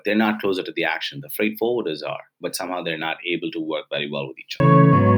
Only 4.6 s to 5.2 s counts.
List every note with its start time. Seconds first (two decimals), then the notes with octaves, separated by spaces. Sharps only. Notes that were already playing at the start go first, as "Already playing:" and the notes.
Already playing: C#3 E3 A3 C#5
4.92 G#2 F#3 B3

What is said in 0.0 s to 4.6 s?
They're not closer to the action. The freight forwarders are, but somehow they're not able to work very well with each